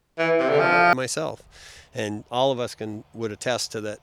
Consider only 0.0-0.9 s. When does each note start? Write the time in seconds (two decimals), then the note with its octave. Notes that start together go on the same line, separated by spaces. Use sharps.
0.19 E3
0.39 C3
0.49 D3
0.59 F3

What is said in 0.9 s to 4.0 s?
myself, and all of us can would attest to that.